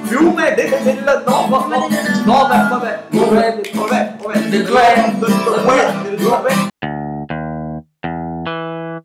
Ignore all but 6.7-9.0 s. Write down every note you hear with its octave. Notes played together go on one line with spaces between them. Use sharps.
D2
D#2
E2
E3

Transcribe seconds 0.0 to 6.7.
Fiume del del no, no, no, no, vabbè, vabbè, vabbè, vabbè, vabbè, Del due? del due, del due,